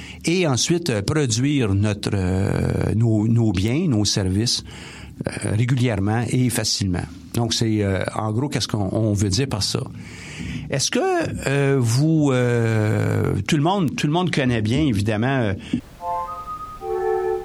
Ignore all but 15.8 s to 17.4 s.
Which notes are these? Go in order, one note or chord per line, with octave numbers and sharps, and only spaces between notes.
C5 F5 A5 C6
D#6
F#4 A4 G5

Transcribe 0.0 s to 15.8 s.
et ensuite euh, produire notre nos, nos, biens, nos services régulièrement et facilement? Donc c'est en gros qu'est-ce qu'on veut dire par ça? Est-ce que euh, vous, euh, tout le monde, tout le monde connaît bien évidemment euh,